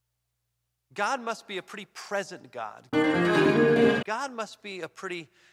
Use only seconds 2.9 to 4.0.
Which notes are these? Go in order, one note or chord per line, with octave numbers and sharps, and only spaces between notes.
D#3 D4
C4
F3 A#3
G#3
D3 G3
G#3
A#3
A#3
C3 A#3
G#3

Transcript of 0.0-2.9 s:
God must be a pretty present God.